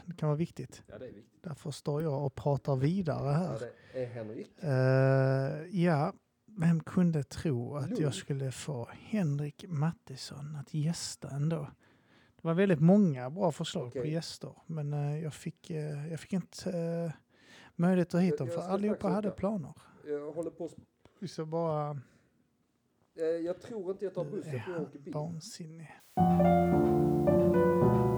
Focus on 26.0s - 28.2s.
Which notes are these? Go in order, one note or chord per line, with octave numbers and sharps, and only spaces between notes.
F2 F3 F#5
D5
F5
D2 D3 F3
F#2 F3 D5
B4
C#2 B2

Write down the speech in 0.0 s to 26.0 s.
Det kan vara viktigt. Ja, det är viktigt. Därför står jag och pratar vidare här. det är Henrik. Eh, ja, vem kunde tro att jag skulle få Henrik Mattisson att gästa ändå? Det var väldigt många bra förslag på Okej. gäster, men eh, jag, fick, eh, jag fick inte uh, möjlighet att hit dem för allihopa hade planer. Jag håller på... Ska bara... Eh, Jag tror inte jag tar bussen, jag tror jag åker bil. vansinnig.